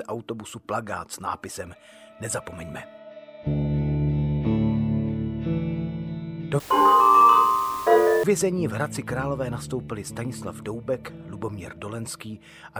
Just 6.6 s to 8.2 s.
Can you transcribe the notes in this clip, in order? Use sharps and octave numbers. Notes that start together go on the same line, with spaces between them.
D4 G4 C5 A5 C6
C6 D#6
A#5 D6
A#5 D6
C6 D#6
F4 A4 C5 D5 F5
D#5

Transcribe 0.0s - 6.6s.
autobusu plagát s nápisem Nezapomeňme. Do